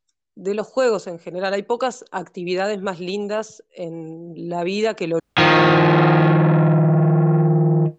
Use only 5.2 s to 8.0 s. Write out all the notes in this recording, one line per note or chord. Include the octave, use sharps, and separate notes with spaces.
D#3 F3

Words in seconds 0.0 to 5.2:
de los juegos en general, hay pocas actividades más lindas en la vida que lo